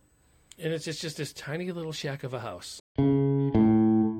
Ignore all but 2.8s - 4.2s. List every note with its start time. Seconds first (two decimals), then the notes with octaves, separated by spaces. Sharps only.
2.98 C#3
3.55 A2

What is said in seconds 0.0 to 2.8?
And it's just, just this tiny little shack of a house.